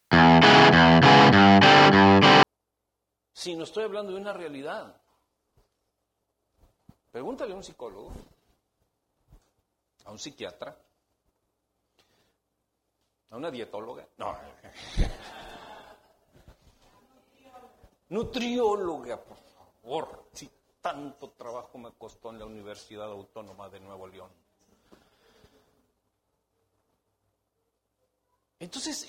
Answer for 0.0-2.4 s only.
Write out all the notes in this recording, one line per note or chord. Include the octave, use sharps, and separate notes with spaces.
E2
C#3 E3 G#3 B3
E2
C#3 E3 G#3 B3
G2
D3 G3 C4
G2
D3 G3 C4